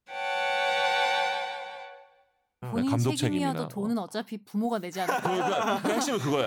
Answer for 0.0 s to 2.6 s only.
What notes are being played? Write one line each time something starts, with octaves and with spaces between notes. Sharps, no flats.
B4 C#5 F#5 G5 A5